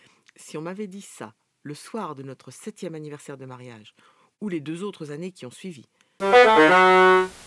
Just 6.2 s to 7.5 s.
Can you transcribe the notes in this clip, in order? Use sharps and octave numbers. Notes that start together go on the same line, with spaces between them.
G3
B3
A3
D#3
F#3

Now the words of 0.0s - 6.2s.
Si on m'avait dit ça le soir de notre septième anniversaire de mariage, ou les deux autres années qui ont suivi,